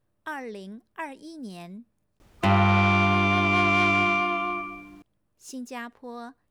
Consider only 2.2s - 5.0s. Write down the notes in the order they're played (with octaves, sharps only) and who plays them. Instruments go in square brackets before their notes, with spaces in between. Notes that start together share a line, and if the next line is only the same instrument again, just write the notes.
[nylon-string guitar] G2 [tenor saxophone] F4 [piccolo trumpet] D6